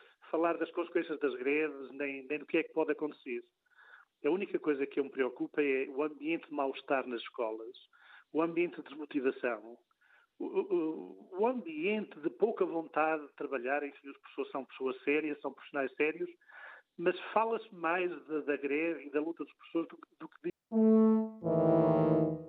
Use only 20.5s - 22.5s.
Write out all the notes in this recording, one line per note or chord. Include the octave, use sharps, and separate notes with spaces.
A3
D#2 A2 D#3 E3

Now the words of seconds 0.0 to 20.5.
falar das consequências das greves, nem, nem do que é que pode acontecer. A única coisa que eu me preocupa é o ambiente de mal-estar nas escolas, o ambiente de desmotivação, o, ambiente de pouca vontade de trabalhar, enfim, as pessoas são pessoas sérias, são profissionais sérios, mas fala-se mais da, da, greve e da luta dos professores do, do, que de